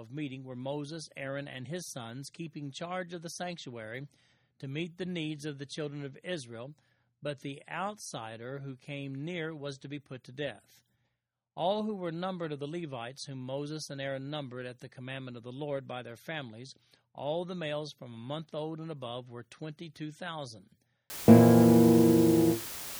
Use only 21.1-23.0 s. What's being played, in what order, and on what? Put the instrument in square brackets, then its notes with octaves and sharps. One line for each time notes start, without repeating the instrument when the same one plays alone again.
[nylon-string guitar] F2 A#2 E3 A#3 C4 E4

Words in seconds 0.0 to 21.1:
of meeting, were Moses, Aaron, and his sons, keeping charge of the sanctuary to meet the needs of the children of Israel. But the outsider who came near was to be put to death. All who were numbered of the Levites, whom Moses and Aaron numbered at the commandment of the Lord by their families, all the males from a month old and above were twenty two thousand.